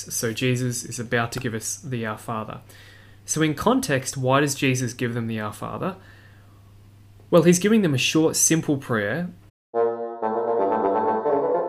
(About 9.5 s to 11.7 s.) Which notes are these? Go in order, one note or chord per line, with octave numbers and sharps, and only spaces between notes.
A#2
A2
A#2
A#2
G2
A2
G2
A2
A2
D3
C#3
E3
F3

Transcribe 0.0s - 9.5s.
So Jesus is about to give us the Our Father. So, in context, why does Jesus give them the Our Father? Well, he's giving them a short, simple prayer